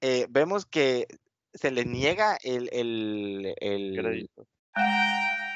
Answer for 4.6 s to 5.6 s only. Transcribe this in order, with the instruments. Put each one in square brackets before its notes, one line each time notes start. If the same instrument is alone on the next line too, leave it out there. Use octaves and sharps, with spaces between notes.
[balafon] G#3 F#5 [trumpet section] G5 [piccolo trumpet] A#5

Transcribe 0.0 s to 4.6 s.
eh, vemos que se le niega el, el, el- Crédito.